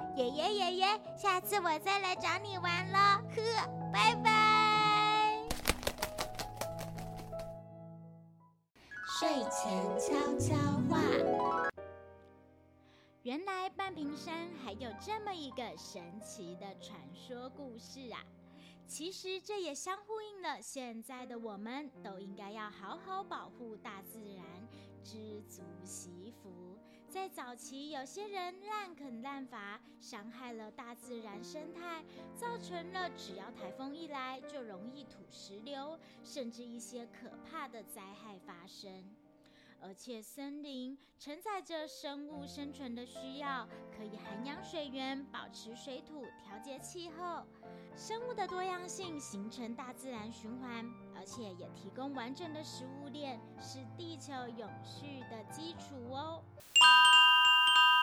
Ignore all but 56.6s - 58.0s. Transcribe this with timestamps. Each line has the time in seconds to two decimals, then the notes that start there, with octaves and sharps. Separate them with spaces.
56.76 F7
56.81 B5 D#6 G6 G7
57.05 G7
57.13 F7
57.45 F7
57.67 G7
57.76 B5 D#6 G6 F7